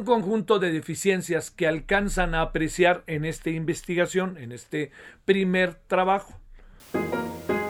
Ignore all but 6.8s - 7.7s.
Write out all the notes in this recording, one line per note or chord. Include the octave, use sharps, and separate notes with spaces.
F2 E3 G#3 A#3 G#4
A#3 A#4
G#3 G#4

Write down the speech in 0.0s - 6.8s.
conjunto de deficiencias que alcanzan a apreciar en esta investigación, en este primer trabajo.